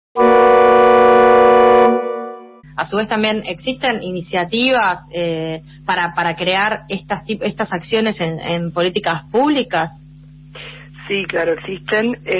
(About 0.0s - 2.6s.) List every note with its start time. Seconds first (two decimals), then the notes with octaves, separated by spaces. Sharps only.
0.18 A#3 F#4 B4 D5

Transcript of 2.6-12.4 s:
A su vez también existen iniciativas eh, para, para crear estas, estas acciones en, políticas públicas. Sí, claro, existen.